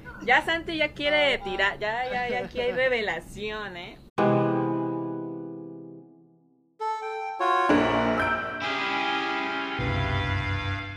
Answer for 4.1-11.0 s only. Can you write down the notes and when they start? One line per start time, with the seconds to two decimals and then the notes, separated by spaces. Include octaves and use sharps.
4.18 C3 E3 G#3 B3
6.80 A4
7.02 G5
7.40 F4 F#4 C#5
7.69 A#1 D4 A#4
8.18 E6 G6 D7
8.62 C#4 E4 G4 G#4
9.79 F#1 C2 G2 B2 B4 F5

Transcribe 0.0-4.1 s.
no. Ya Santi ya quiere tirar, ya, ya, ya aquí hay revelación, ¿eh?